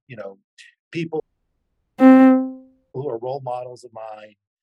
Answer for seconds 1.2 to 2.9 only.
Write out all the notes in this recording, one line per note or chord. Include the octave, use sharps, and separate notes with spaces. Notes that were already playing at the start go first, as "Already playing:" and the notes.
C4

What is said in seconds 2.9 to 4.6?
who are role models of mine,